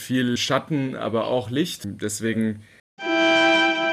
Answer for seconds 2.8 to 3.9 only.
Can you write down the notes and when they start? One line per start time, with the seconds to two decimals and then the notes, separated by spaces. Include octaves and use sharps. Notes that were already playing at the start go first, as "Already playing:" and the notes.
3.03 E4 G5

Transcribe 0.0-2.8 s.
viel Schatten, aber auch Licht. Deswegen